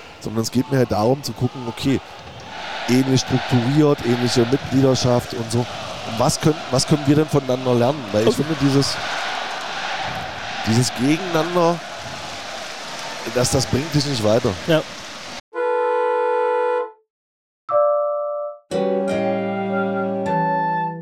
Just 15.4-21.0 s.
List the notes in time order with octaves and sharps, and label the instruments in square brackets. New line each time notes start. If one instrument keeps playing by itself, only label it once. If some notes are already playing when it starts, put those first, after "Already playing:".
[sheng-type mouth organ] F4 B4 [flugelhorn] A4
[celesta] D5 F5 D6 E6
[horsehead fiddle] G3 [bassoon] C#4 [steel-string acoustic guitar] F#4 B4
[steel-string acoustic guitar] A2 D#5 G5 [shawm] F5
[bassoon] C#4
[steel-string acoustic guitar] E3 [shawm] A5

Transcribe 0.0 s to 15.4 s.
sondern es geht mir halt darum zu gucken, okay, ähnlich strukturiert, ähnliche Mitgliedschaft und so. Und was können, was können wir denn voneinander lernen? Weil ich Okay. finde, dieses, dieses Gegeneinander, das, das bringt dich nicht weiter. Ja.